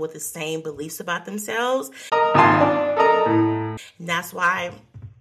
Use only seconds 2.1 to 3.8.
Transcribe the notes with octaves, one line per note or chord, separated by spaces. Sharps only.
A#4 D#5 A#5
G#1 D#4 F4 G#5 A5 C6
D4
A4 A#4 D#5 A#5
A2